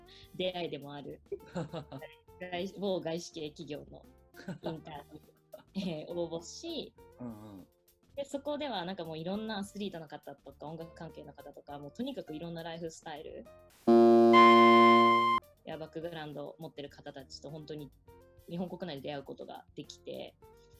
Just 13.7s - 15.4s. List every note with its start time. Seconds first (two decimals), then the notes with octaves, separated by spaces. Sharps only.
13.88 A#2
14.33 C6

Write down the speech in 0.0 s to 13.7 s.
出会いでもある外某外資系企業のインターンに、えー応募しうんうんでそこではなんかもういろんなアスリートの方とか音楽関係の方とかもうとにかくいろんなライフスタイル